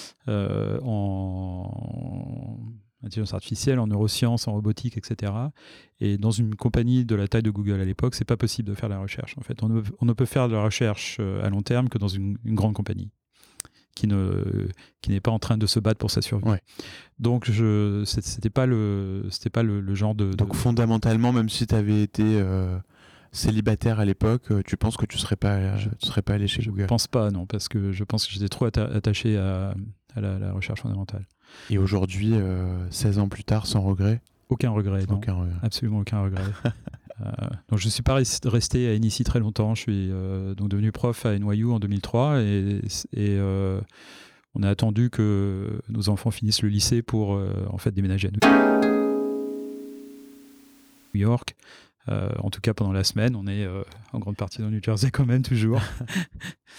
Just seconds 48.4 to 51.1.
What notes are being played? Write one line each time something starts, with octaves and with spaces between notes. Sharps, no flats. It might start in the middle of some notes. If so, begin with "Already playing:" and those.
A3 B3 C#4 D#4 G4 G#4
G#4